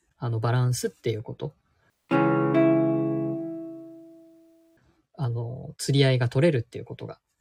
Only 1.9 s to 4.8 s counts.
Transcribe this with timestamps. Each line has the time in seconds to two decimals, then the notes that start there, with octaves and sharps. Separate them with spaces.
2.11 C#2 C#3 E3 C#4
2.54 E4